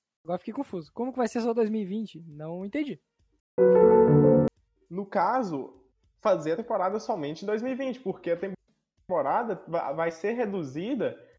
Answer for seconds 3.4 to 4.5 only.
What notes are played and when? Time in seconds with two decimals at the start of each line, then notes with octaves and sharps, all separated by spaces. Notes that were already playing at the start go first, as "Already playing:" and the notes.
3.58 F#3 B4
3.75 A4
3.82 A#3
3.91 A4
4.07 D3 A4
4.24 C5
4.32 A#3